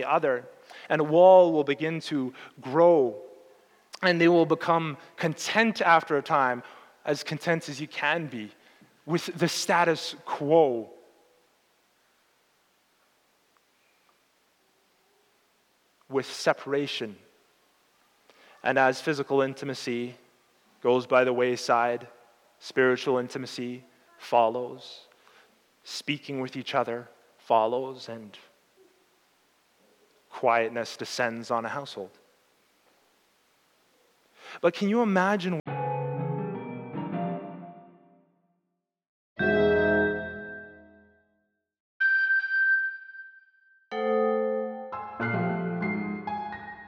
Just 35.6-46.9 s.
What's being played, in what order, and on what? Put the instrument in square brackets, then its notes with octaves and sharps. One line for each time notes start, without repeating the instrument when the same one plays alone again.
[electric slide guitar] C#3 A4 B4 C5 F#5 G#5
C#3 E3 C#4 G#4
G3
B2 A#4
A#2 D3 E3 G3 A#5
F3 G3 C4 F4 D5 F5
[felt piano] E1 F#4 [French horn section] G#2 [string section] E5 [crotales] G6
[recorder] G6
G6
[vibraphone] A3 A4 C5 F#5 G5 D#6
[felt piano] G#5 C6 E6
A#2 A4 F6 F#6 C7
F3 A3 G4 E5
G#2 F#4 C7
G#5
A#6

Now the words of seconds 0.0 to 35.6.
other, and a wall will begin to grow, and they will become content after a time, as content as you can be, with the status quo with separation. And as physical intimacy goes by the wayside, spiritual intimacy follows, speaking with each other follows, and quietness descends on a household. But can you imagine